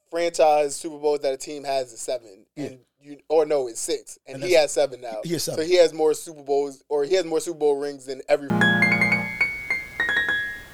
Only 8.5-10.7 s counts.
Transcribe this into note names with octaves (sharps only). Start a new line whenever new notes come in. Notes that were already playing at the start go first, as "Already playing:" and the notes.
Already playing: A#2 F3 G#3
G#6
C7
C#7
C7
C#7
C#7
C7
A#6
G#6
A#6
G#6